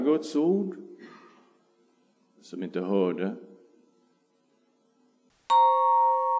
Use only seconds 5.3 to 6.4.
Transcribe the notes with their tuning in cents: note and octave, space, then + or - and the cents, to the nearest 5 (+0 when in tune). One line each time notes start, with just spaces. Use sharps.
C5 +0 A#5 +0 C#6 +0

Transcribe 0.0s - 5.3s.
Guds ord, som inte hörde.